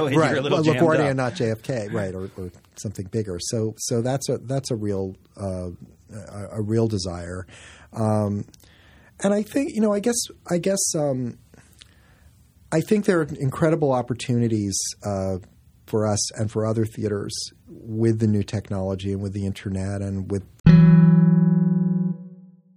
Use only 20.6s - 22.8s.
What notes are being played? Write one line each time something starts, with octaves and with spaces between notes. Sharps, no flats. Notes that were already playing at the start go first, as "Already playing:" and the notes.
E3 F#3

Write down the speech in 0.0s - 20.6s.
So right. well, LaGuardia, not JFK, right, or, or, something bigger. So, so that's a that's a real uh, a, a, real desire, um, and I think you know, I guess I guess um, I think there are incredible opportunities. Uh, for us and for other theaters with the new technology and with the internet and with